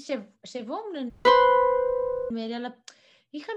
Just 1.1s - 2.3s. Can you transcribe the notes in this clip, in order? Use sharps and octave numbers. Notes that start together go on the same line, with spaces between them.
B4 C5 C6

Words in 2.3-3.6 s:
μέρει, αλλά είχα